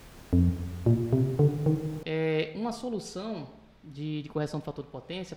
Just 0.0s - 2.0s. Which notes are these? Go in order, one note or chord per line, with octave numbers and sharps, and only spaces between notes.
F2
A#2
C3
D3
D#3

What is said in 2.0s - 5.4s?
é, uma solução de, de correção do fator de potência,